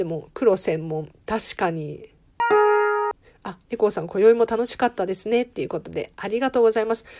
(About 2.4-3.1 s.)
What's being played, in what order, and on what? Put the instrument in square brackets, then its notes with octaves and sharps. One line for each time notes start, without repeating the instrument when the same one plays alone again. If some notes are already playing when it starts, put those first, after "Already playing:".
Already playing: [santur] A#4
G#4